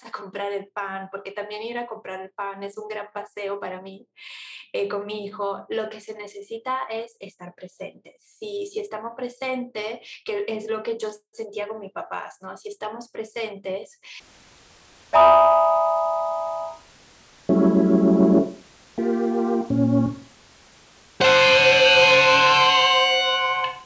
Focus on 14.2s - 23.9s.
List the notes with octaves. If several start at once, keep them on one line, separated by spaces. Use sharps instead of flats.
D5 E5 G#5 A#5 B5 D#6
F#3 G3 A3 C#4 E4
A#3 F4 G4
A#2 C#4
C5 F#5 A5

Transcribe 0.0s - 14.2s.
a comprar el pan, porque también ir a comprar el pan es un gran paseo para mí eh, con mi hijo. Lo que se necesita es estar presentes. Si, si estamos presentes, que es lo que yo sentía con mis papás, ¿no? Si estamos presentes,